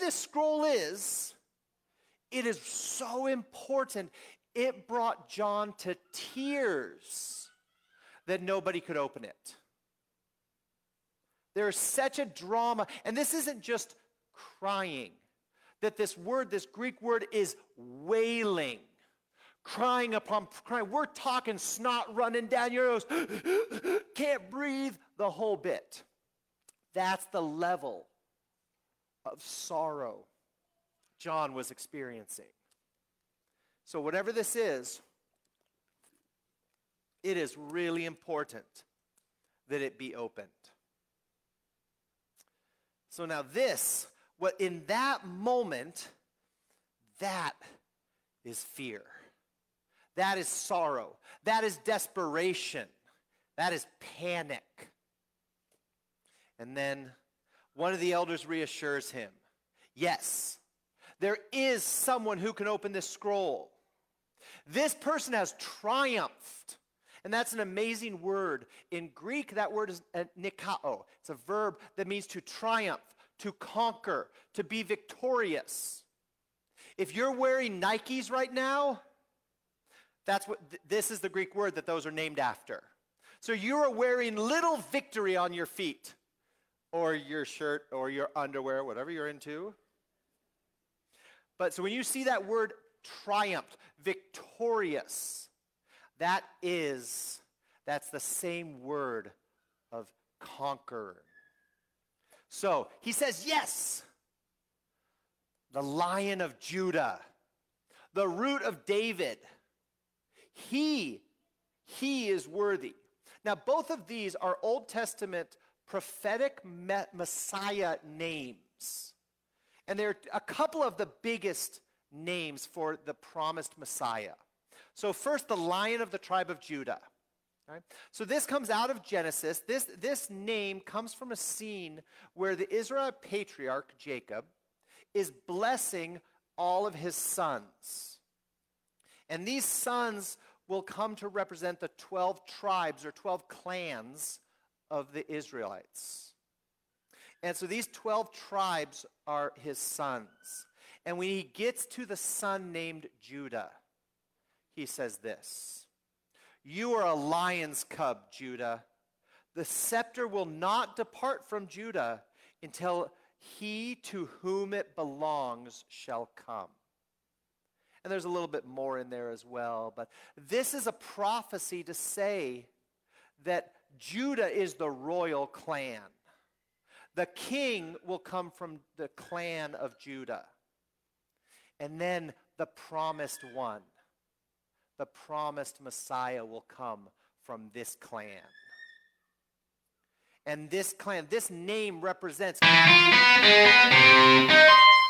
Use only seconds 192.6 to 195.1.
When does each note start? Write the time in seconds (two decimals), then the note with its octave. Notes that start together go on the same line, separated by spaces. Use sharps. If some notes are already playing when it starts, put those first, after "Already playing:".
192.63 E3
192.87 F4
193.12 B3
193.43 G#3
193.65 B3
193.91 C3
194.50 D#4
194.68 C6